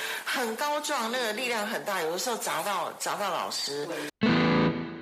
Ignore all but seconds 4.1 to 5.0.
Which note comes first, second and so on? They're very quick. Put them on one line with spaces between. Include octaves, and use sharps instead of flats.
A3 B3 E3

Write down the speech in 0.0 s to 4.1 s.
很高壮，那个力量很大，有的时候砸到砸到老师，